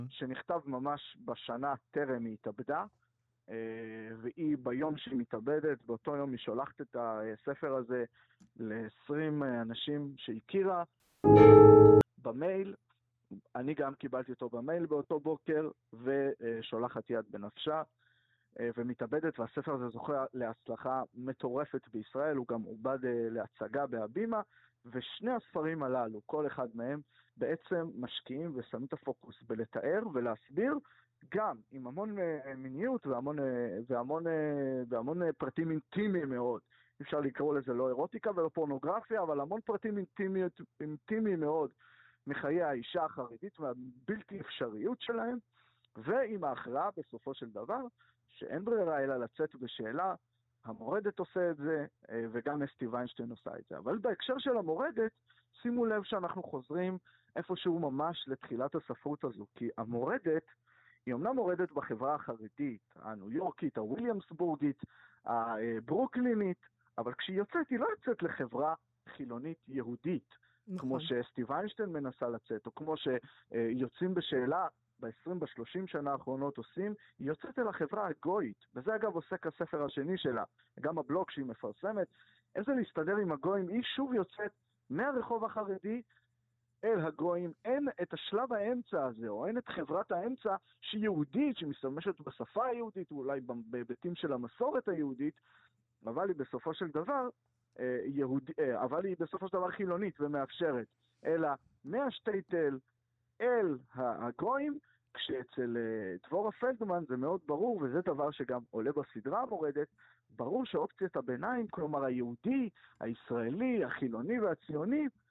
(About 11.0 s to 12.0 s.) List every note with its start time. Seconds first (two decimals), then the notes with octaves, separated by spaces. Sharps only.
11.24 A1 G#2 D#3 G#4
11.37 A4
11.49 G#4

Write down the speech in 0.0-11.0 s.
שנכתב ממש בשנה טרם היא התאבדה. אה, והיא ביום שהיא מתאבדת, באותו יום היא שולחת את הספר הזה ל-20 אנשים שהכירה